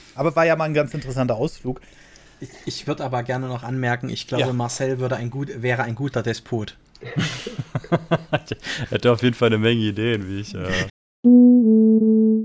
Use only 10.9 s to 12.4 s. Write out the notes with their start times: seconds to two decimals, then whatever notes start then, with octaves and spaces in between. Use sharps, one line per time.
11.25 B3
11.63 A3
12.00 A3